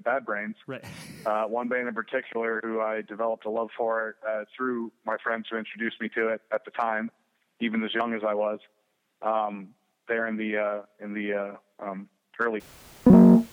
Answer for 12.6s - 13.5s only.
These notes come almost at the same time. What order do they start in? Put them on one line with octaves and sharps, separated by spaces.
B3 F#3 A#3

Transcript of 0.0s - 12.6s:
Bad Brains. Right. uh, one band in particular who I developed a love for uh, through my friends who introduced me to it at the time, even as young as I was. Um, there in the uh, in the uh, um, early